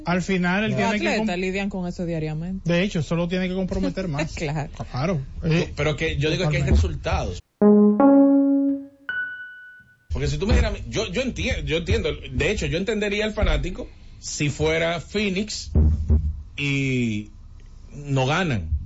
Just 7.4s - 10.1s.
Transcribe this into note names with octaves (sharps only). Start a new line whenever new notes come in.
G#3
C#4
F#6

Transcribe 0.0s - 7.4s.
Al final él Los tiene que... atletas lidian con eso diariamente. De hecho, solo tiene que comprometer más. Claro. Claro. Eh, pero que yo digo que hay resultados.